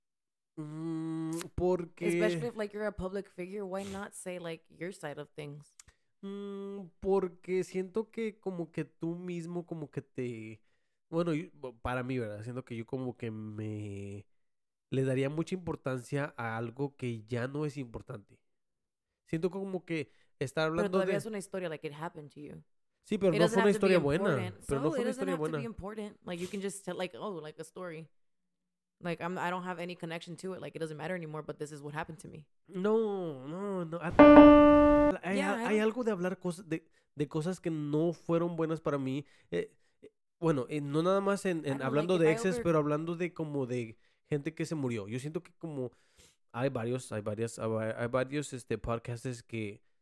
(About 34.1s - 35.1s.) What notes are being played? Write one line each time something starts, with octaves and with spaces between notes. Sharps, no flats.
D4
D4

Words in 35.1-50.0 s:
Hay, Yeah, hay don't- algo de hablar cosas de, de cosas que no fueron buenas para mí. Eh, eh, bueno, eh, no nada más en, en hablando like, de exes, over- pero hablando de como de gente que se murió. Yo siento que como hay varios, hay varias, hay va- hay varios este podcasts que